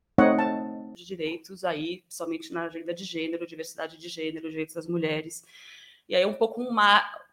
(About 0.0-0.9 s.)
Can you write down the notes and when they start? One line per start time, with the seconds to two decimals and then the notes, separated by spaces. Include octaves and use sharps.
0.18 A3 C4 D#4 C#5 D#5 F#5
0.39 A5